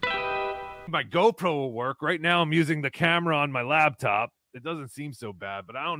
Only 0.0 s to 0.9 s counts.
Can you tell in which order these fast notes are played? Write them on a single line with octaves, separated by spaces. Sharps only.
B4 E5 G5 G4 D#5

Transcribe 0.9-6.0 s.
my GoPro will work. Right now, I'm using the camera on my laptop. It doesn't seem so bad, but I don't